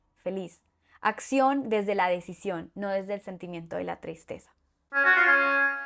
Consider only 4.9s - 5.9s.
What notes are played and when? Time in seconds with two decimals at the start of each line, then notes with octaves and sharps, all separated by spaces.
4.95 C#4
5.05 F#4
5.16 F4
5.27 C#4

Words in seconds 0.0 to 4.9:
Feliz. Acción desde la decisión, no desde el sentimiento de la tristeza.